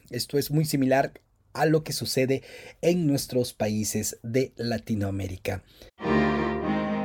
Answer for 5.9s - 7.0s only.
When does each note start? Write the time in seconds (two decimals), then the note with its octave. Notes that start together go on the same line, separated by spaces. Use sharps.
6.02 D2 D#3 E4 F4 G4 A#4
6.63 D#3 G#3 C4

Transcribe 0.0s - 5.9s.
Esto es muy similar a lo que sucede en nuestros países de Latinoamérica.